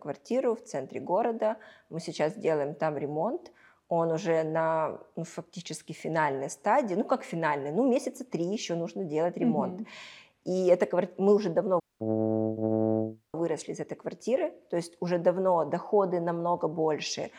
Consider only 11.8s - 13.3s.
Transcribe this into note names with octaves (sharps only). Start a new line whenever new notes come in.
A2
A2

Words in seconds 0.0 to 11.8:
квартиру в центре города. Мы сейчас делаем там ремонт. Он уже на ну, фактически финальной стадии. Ну, как финальный? Ну, месяца три еще нужно делать ремонт. Mm-hmm. И это, мы уже давно